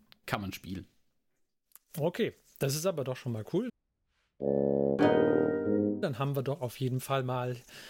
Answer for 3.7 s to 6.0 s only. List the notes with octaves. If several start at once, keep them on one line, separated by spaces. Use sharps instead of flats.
C#2 D5
D#1 G2 B3 D#4 A#4
G#2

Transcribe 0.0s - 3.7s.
kann man spielen. Okay, das ist aber doch schon mal cool.